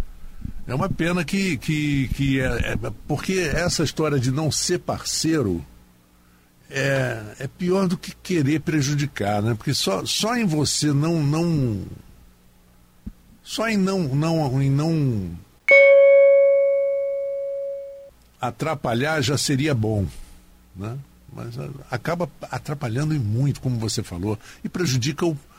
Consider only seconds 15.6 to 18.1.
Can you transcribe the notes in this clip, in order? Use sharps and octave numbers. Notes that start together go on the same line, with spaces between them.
C#5 C#7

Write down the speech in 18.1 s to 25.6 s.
atrapalhar já seria bom, né? Mas acaba atrapalhando e muito, como você falou, e prejudica o,